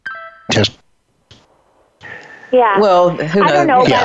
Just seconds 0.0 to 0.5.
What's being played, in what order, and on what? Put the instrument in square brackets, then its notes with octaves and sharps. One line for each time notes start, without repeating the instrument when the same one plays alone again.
[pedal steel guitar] G6
E6
E5